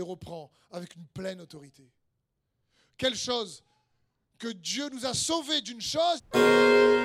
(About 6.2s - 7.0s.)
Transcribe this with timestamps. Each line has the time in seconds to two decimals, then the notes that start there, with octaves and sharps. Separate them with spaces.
6.34 B2 B3 C#4 G#4 A#4 C5